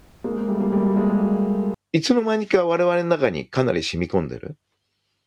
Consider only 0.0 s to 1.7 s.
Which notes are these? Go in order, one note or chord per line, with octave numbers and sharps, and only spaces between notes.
G#3 A#3
G3 A3
A#3
G3 A3
G#3 A#3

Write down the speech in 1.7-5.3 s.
いつの間にか我々の中にかなり染み込んでる。